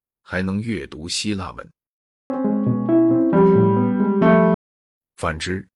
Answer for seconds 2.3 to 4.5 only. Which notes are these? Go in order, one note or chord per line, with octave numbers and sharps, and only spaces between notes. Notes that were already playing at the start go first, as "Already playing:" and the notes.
Already playing: C4 C#4
G#3
B2
E4
C4
F3 G3
A2
B3
G#3
F3 A3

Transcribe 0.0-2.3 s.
还能阅读希腊文，